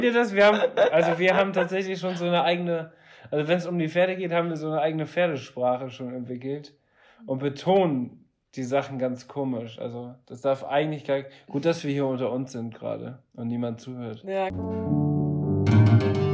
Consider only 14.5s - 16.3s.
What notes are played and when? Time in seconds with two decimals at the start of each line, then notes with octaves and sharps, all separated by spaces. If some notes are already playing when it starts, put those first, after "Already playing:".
Already playing: F#2
14.58 A3
14.86 D3
15.15 F#3
15.43 G2
15.67 A#2
15.71 A2 D#4
15.86 A#2
15.99 C3 G3
16.15 D3